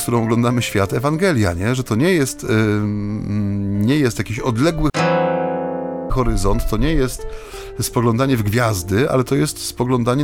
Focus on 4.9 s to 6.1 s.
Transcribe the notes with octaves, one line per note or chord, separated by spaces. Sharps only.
F2 E3 F#3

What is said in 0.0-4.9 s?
którą oglądamy świat, Ewangelia, nie? Że to nie jest, nie jest jakiś odległy